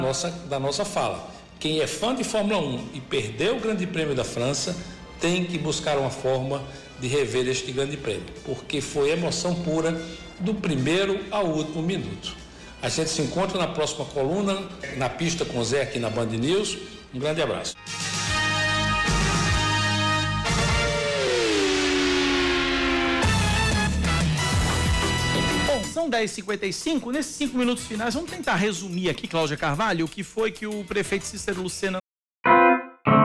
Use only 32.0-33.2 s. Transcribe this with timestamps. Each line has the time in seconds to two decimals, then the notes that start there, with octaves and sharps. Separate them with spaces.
32.46 C4 F4 B4
33.07 D3 A3 C4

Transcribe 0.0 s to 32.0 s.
nossa, da nossa fala. Quem é fã de Fórmula 1 e perdeu o Grande Prêmio da França tem que buscar uma forma de rever este Grande Prêmio, porque foi emoção pura do primeiro ao último minuto. A gente se encontra na próxima coluna, na pista com o Zé aqui na Band News. Um grande abraço. São 10h55. Nesses cinco minutos finais, vamos tentar resumir aqui, Cláudia Carvalho, o que foi que o prefeito Cícero Lucena